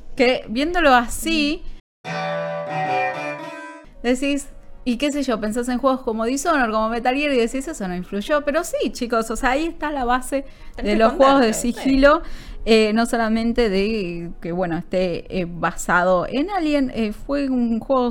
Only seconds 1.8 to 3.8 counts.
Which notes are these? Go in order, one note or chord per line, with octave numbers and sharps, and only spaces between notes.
E2 E3 A3
B2 D#3
G#2 C3
D3 D4 E4
D#4 E4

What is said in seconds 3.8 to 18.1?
decís, y qué sé yo, pensás en juegos como Dishonored, como Metal Gear y decís, eso no influyó. Pero sí, chicos, o sea, ahí está la base Tenés de los juegos de sigilo. eh, no solamente de que bueno esté eh, basado en Alien, eh, fue un juego